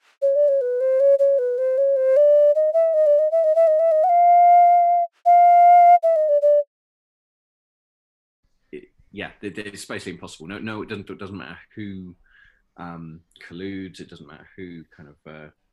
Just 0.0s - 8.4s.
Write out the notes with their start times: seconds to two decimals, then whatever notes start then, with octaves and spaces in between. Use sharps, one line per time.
0.22 C#5
0.35 D5
0.48 C#5
0.61 B4
0.81 C5
1.00 C#5
1.19 C#5
1.39 B4
1.58 C5
1.78 C#5
1.96 C5
2.17 D5
2.55 D#5
2.73 E5
2.94 D#5
3.06 D5
3.19 D#5
3.31 E5
3.44 D#5
3.55 E5
3.67 D#5
3.79 E5
3.91 D#5
4.04 F#5
4.09 F5
5.26 F5
6.03 E5
6.16 D#5
6.29 D5
6.42 D5